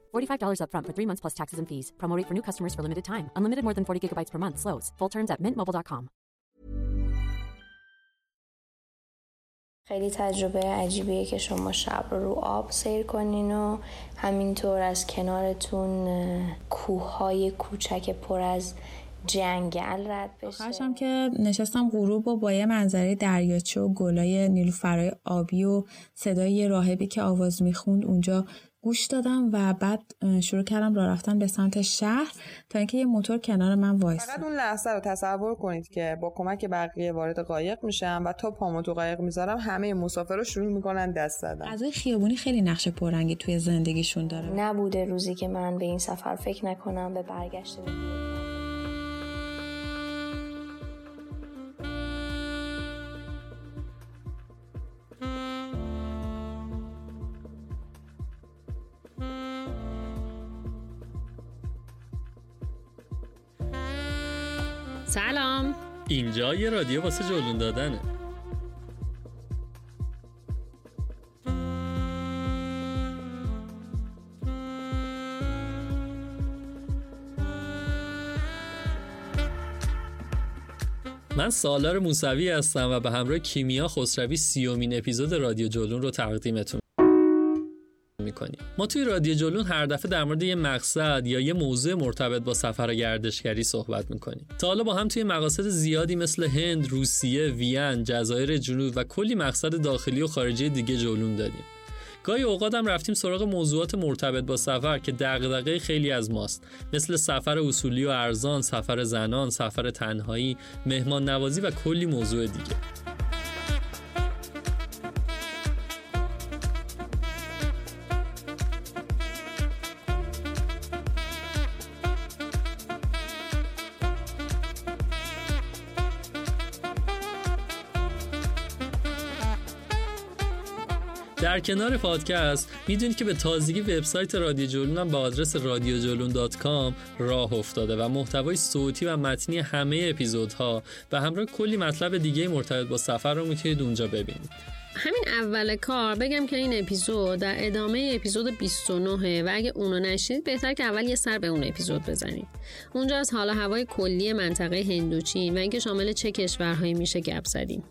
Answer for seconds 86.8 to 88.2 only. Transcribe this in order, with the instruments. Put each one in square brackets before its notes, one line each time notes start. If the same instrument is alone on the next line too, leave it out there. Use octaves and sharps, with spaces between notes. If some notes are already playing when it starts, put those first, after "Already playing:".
[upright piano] D#4 F#4